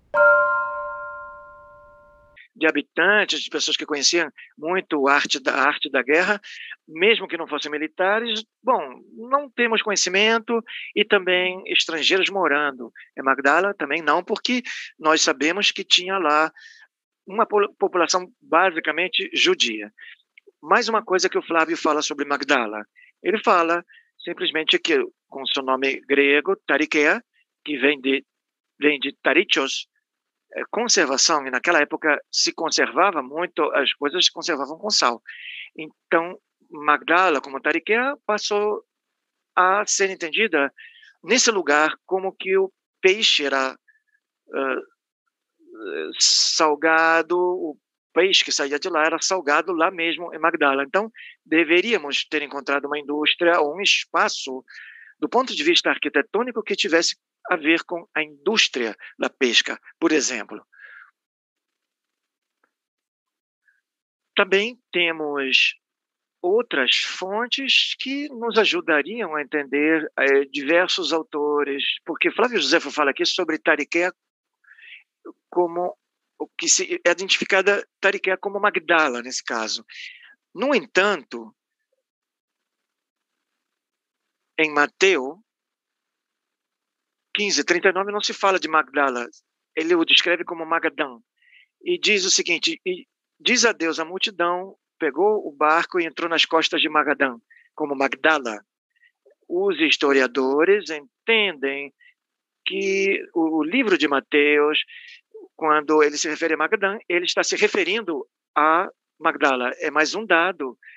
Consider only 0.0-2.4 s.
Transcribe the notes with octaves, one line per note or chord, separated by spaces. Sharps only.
D5 A#5 C6 F6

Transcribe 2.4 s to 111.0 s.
de habitantes, de pessoas que conheciam muito a arte da arte da guerra, mesmo que não fossem militares, bom, não temos conhecimento e também estrangeiros morando em Magdala também não, porque nós sabemos que tinha lá uma população basicamente judia. Mais uma coisa que o Flávio fala sobre Magdala, ele fala simplesmente que com seu nome grego, Tarikea, que vem de, vem de Tarichos, é, conservação, e naquela época se conservava muito, as coisas se conservavam com sal. Então, Magdala, como Tarikea, passou a ser entendida nesse lugar como que o peixe era uh, salgado, o peixe que saía de lá era salgado lá mesmo em Magdala. Então, deveríamos ter encontrado uma indústria ou um espaço do ponto de vista arquitetônico que tivesse a ver com a indústria da pesca, por exemplo. Também temos outras fontes que nos ajudariam a entender é, diversos autores, porque Flávio Josefo fala aqui sobre Tariqué como que se é identificada Tariquea como Magdala nesse caso. No entanto, em Mateus 15, 39 não se fala de Magdala, ele o descreve como Magadã. E diz o seguinte: diz a Deus a multidão pegou o barco e entrou nas costas de Magadã, como Magdala. Os historiadores entendem que o livro de Mateus, quando ele se refere a Magadã, ele está se referindo a Magdala. É mais um dado